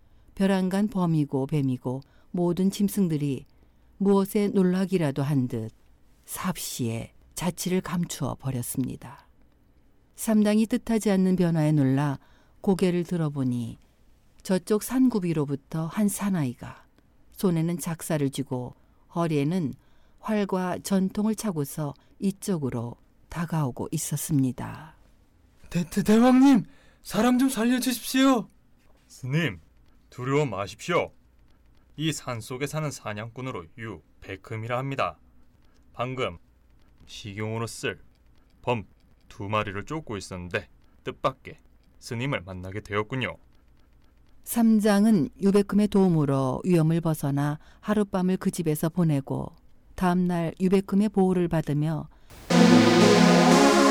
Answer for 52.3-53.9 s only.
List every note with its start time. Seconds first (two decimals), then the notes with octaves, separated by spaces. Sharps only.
52.50 A2 F3 B3
53.00 F3 G#3 B3
53.51 G#3 C#4 F4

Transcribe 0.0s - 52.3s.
벼랑간 범이고 뱀이고 모든 짐승들이 무엇에 놀라기라도 한 듯 삽시에 자취를 감추어 버렸습니다. 삼당이 뜻하지 않는 변화에 놀라 고개를 들어보니 저쪽 산구비로부터 한 사나이가 손에는 작사를 쥐고 허리에는 활과 전통을 차고서 이쪽으로 다가오고 있었습니다. 대, 대, 대왕님, 사람 좀 살려주십시오. 스님, 두려워 마십시오. 이 산속에 사는 사냥꾼으로 유 백흠이라 합니다. 방금 시경으로 쓸 범 두 마리를 쫓고 있었는데 뜻밖의 스님을 만나게 되었군요. 삼장은 유백금의 도움으로 위험을 벗어나 하룻밤을 그 집에서 보내고 다음날 유백금의 보호를 받으며